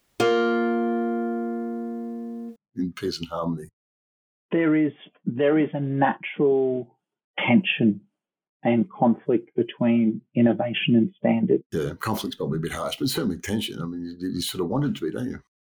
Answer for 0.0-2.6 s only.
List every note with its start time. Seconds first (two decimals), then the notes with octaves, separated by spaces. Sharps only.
0.20 A#3 F4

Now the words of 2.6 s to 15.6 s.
in peace and harmony? There is there is a natural tension and conflict between innovation and standard. Yeah, conflict's probably a bit harsh, but certainly tension. I mean, you, you sort of want it to be, don't you?